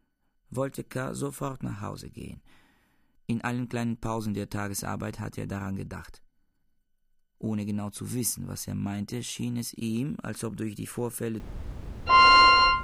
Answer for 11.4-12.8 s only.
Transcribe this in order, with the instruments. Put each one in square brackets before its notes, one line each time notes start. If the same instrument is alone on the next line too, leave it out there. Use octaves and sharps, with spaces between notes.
[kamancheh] C6 [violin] F6